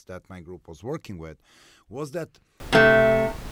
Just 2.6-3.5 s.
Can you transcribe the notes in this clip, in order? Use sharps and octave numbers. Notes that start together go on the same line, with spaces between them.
C3 A3